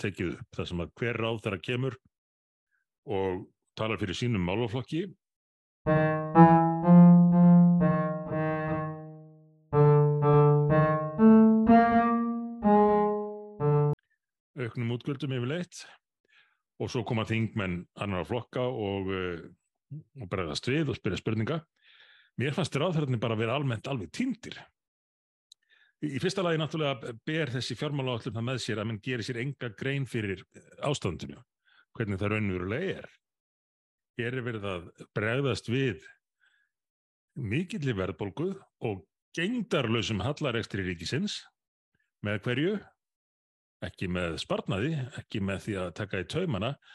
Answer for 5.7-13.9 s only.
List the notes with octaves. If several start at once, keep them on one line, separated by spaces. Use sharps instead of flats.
D#3
E3
F3
F3
D#3
D#3
D3
D3
D#3
A3
A#3
G#3
D3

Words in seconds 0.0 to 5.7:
tekið upp. Það sem að hver ráð þeirra kemur og talar fyrir sínum máluflokki,